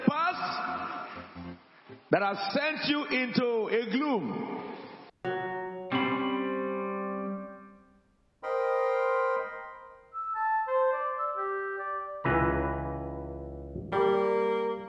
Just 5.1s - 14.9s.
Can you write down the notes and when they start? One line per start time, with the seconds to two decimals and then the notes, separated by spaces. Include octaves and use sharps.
5.25 F#3
5.92 G3 C4 C#4 C5 B5
8.43 A#4 C5 D#5 G5 B5 C6
10.14 E6
10.35 A5
10.67 C5
10.93 D5
11.19 E6
11.37 G4
11.78 D5
12.24 C#2 E3 B4 A#5
13.93 G3 A#3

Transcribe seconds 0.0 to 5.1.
past that have sent you into a gloom